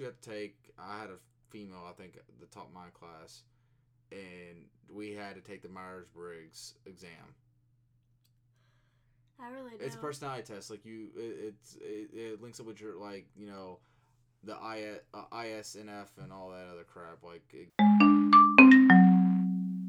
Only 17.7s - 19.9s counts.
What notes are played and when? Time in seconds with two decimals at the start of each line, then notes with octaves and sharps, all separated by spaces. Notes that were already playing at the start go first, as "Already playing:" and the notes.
17.79 G#3
18.00 D4
18.33 D6
18.58 C4
18.71 A#6
18.90 F#3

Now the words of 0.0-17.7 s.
you have to take. I had a female, I think, that taught my class, and we had to take the Myers Briggs exam. I really don't. It's a personality test. Like you, it, it's it, it links up with your like you know, the I, uh, ISNF and all that other crap. Like it